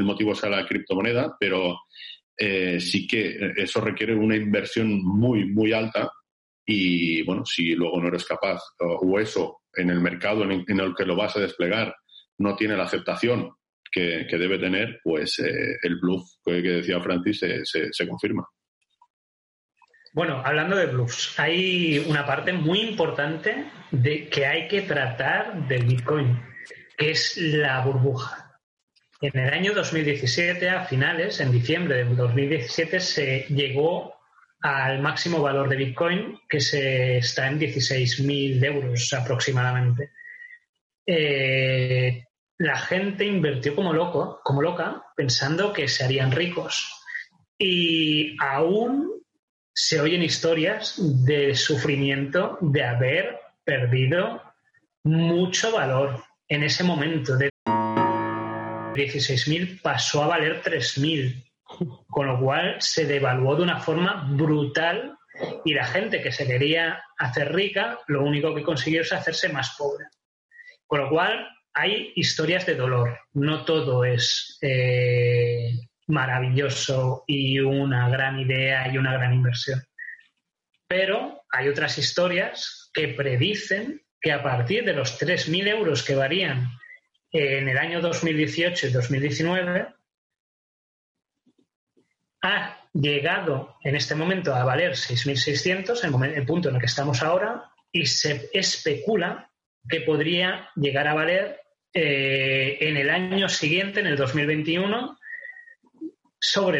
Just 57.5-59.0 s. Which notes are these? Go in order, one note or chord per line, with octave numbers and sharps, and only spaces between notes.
A2 A#5
A1 A#5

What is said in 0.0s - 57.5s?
motivo sea la criptomoneda, pero eh, sí que eso requiere una inversión muy, muy alta y bueno, si luego no eres capaz o, eso en el mercado en el, que lo vas a desplegar no tiene la aceptación que, debe tener, pues eh, el bluff que, decía Francis se, se, confirma. Bueno, hablando de bluffs, hay una parte muy importante de que hay que tratar del Bitcoin, que es la burbuja. En el año 2017, a finales, en diciembre de 2017, se llegó al máximo valor de Bitcoin, que se está en 16.000 euros aproximadamente. Eh, la gente invirtió como loco, como loca, pensando que se harían ricos. Y aún se oyen historias de sufrimiento de haber perdido mucho valor en ese momento de